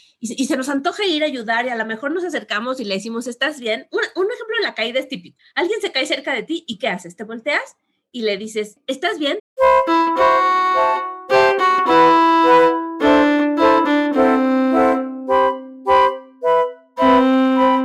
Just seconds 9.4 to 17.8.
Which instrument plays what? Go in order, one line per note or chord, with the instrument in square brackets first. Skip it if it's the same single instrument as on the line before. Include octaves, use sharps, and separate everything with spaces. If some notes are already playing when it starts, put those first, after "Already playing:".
[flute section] C5 E5 B5
[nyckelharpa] E4
[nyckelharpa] F#4 [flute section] C5 E5 B5
[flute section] C5 E5 A5
[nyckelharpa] G4 [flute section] C5 E5 A5
[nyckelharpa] F#4
[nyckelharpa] E4 [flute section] B4 F#5 B5
[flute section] B4 F#5 B5
[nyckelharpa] D4 [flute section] A4 C5 E5
[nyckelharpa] E4 [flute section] A4 C5 E5
[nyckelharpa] D4
[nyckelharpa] C4 [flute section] E4 A4 C5 F#5
[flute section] E4 A4 C5 F#5
G4 C5 G5 B5
G4 C5 G5 B5
B4 E5 B5
[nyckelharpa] C4 [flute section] B4 E5 B5
[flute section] C5 G5 B5